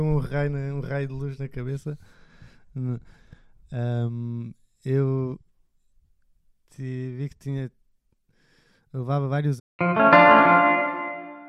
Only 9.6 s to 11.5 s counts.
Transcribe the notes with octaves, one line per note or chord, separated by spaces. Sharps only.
F3
A3 C#4
F3 D4 F4
A3 C#4
F3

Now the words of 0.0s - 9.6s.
um raio, um raio de luz na cabeça. Um, eu vi que tinha. levava vários